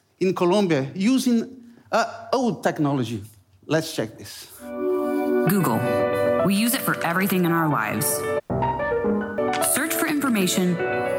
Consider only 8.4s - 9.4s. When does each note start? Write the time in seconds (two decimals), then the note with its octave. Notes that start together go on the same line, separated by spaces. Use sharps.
8.50 C2
8.62 A#5
8.79 D5
8.91 A#4
9.04 G#3
9.21 F#6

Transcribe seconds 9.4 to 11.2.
Search for information,